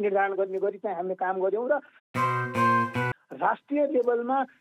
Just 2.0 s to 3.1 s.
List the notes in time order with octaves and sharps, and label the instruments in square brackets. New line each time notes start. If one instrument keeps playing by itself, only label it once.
[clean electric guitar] B2 [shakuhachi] C5
[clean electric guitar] A#2 [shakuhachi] C5
[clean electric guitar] B2 [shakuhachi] B4